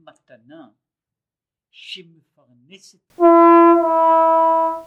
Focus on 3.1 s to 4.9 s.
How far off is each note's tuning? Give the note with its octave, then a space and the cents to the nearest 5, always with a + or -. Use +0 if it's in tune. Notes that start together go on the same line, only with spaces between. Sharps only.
E4 +40
E4 -15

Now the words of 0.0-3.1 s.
מתנה שמפרנסת